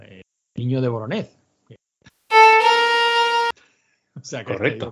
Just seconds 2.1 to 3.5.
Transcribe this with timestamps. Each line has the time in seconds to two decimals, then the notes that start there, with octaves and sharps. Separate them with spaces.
2.31 A4
2.62 A#4